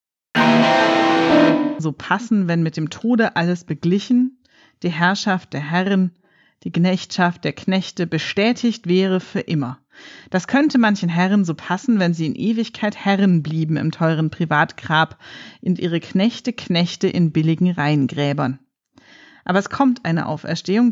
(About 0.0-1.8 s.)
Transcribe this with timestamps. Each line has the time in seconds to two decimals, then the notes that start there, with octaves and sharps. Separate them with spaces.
0.36 D#2 E3 G5 A#5 C6
0.62 E3 C4
0.80 A4
1.30 B3 D4 D#4